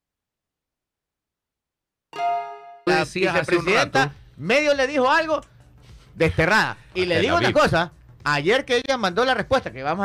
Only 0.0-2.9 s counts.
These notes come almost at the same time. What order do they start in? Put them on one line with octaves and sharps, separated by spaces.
A#5 G#4 F5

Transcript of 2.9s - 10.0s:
la decías hace un vicepresidenta rato- medio le dijo algo desterrada. Y le digo una cosa, ayer que ella mandó la respuesta, que vamos